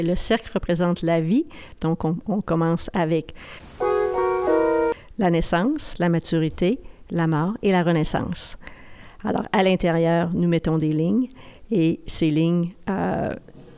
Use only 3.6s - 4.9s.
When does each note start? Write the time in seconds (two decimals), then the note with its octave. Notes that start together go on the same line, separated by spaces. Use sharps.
3.80 F#4 G#4 B4 F#5
4.14 F#4 A#4 B4 F#5
4.41 G#4
4.47 E4 A#4 B4 D#5